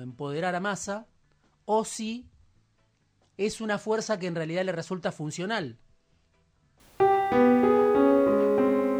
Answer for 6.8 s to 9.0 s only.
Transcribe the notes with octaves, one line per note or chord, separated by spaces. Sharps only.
G4
B3
G#4
C#4
G#3
C4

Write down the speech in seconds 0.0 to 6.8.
de empoderar a Massa, o si es una fuerza que en realidad le resulta funcional.